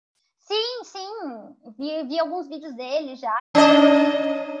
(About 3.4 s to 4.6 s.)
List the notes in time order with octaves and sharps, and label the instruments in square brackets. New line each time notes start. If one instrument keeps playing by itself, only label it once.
[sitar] C#4 D#5